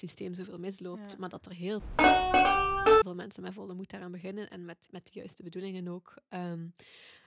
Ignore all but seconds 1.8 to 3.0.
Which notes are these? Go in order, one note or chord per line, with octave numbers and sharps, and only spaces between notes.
D#4
F#4
F#4
G4
A4